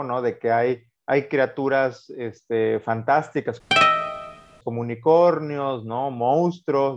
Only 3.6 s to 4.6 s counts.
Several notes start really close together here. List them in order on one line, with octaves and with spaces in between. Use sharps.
G5 E5 D#5